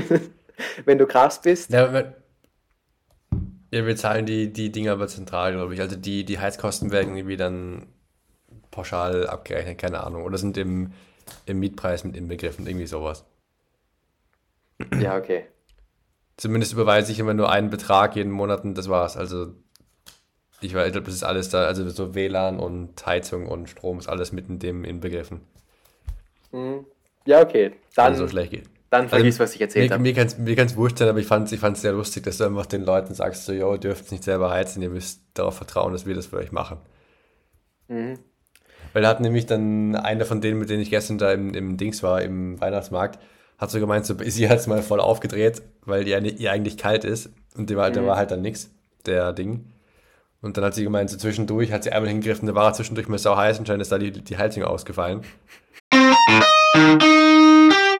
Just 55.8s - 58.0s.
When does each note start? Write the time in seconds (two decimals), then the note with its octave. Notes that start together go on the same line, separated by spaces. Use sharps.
55.93 C4
56.12 A#5
56.28 A2
56.42 D#5
56.75 D#3
57.01 D#4
57.71 G4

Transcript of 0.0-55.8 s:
wenn du krass bist. Ja, ja, wir zahlen die, die Dinge aber zentral, glaube ich. Also die, die Heizkosten werden irgendwie dann pauschal abgerechnet, keine Ahnung. Oder sind im, im Mietpreis mit inbegriffen, irgendwie sowas. Ja, okay. Zumindest überweise ich immer nur einen Betrag jeden Monat und das war's. Also ich weiß, ich glaube, das ist alles da, also so WLAN und Heizung und Strom ist alles mit in dem inbegriffen. Mhm. Ja, okay. Dann, also so schlecht geht. Dann vergiss, also, was ich erzählt habe. Mir, mir kann es wurscht sein, aber ich fand es ich sehr lustig, dass du einfach den Leuten sagst, so, jo, ihr dürft nicht selber heizen, ihr müsst darauf vertrauen, dass wir das für euch machen. Mhm. Weil er hat nämlich dann einer von denen, mit denen ich gestern da im, im Dings war, im Weihnachtsmarkt, hat so gemeint, so, sie hat es mal voll aufgedreht, weil ihr, ihr eigentlich kalt ist. Und der war, mhm. der war halt dann nix, der Ding. Und dann hat sie gemeint, so zwischendurch hat sie einmal hingegriffen, da war er zwischendurch mal sau heiß, anscheinend ist da die, die Heizung ausgefallen.